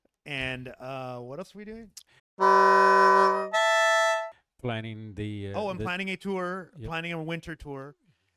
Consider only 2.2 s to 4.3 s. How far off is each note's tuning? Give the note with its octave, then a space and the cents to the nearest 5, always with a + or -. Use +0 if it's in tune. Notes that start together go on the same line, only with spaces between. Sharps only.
G3 -30 B4 +30 D#5 +10
E5 +0 A5 +0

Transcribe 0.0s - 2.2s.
And uh what else are we doing?